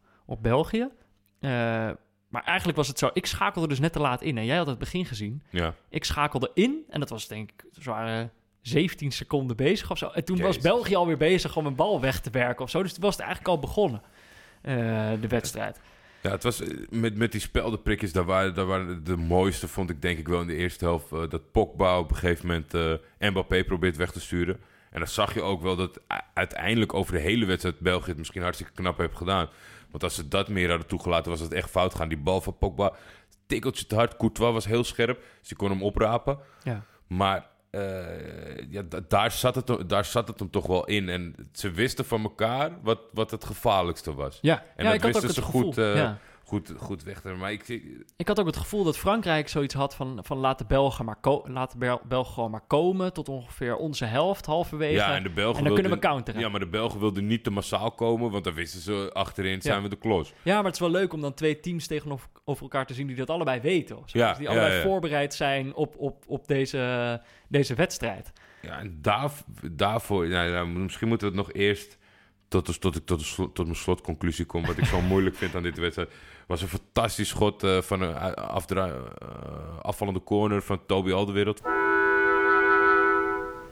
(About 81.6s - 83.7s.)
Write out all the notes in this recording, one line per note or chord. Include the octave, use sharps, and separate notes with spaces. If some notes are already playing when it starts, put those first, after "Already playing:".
B3 E4 G4 A4 B4